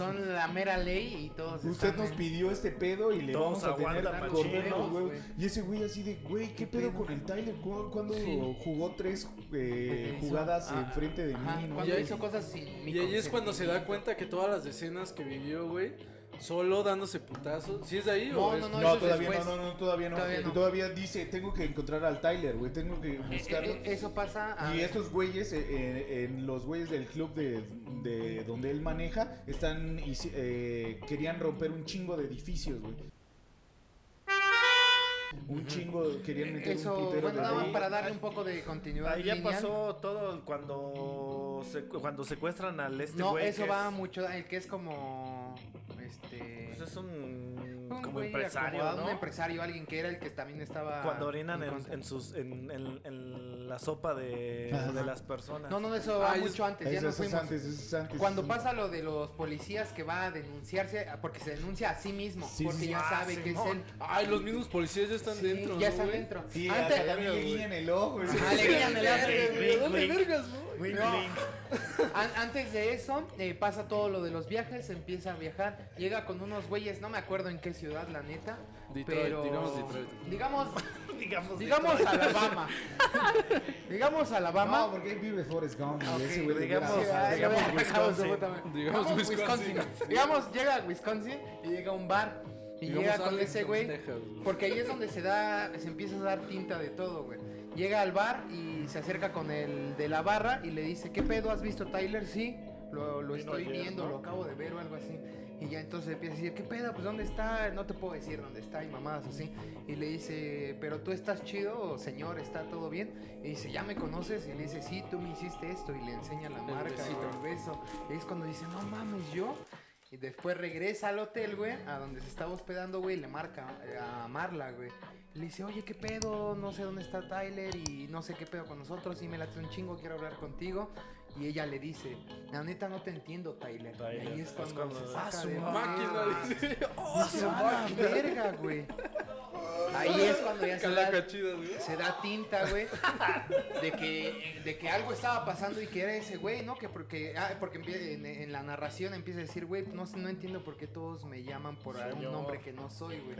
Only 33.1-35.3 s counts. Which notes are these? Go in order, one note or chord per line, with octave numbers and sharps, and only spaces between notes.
G4
G4
A#4
B4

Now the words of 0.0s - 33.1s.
son la mera ley y todos. Usted están nos en- pidió este pedo y le Todos vamos Y ese güey así de, güey, ¿qué pedo con el Tyler? ¿Cu- ¿Cuándo Sí. jugó tres eh, jugadas ah, enfrente de Ajá, mí? Cuando Y ahí- hizo cosas sin mi Y ahí es cuando se da cuenta que todas las escenas que vivió, güey, solo dándose putazos. ¿Sí es de ahí No, o es- no, No, es todavía no, no, no, todavía no. Todavía Todavía, no. dice, tengo que encontrar al Tyler, güey, tengo que Eh, buscarlo. eh, eso pasa. a- Y estos güeyes, eh, eh, en los güeyes del club de, de donde él maneja, están eh, querían romper un chingo de edificios, güey.